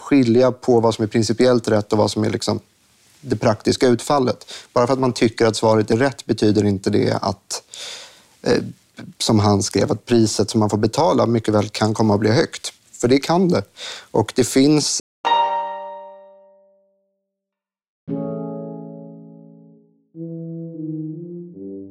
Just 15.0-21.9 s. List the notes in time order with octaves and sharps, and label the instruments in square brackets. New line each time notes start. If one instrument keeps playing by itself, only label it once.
[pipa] G3 A#5
[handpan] E3 A3 C#4 G#4
[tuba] E3
D#3
F3
G2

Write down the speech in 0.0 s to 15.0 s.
skilja på vad som är principiellt rätt och vad som är liksom det praktiska utfallet. Bara för att man tycker att svaret är rätt betyder inte det att Eh, Eh, som han skrev, att priset som man får betala mycket väl kan komma att bli högt. För det kan det. Och det finns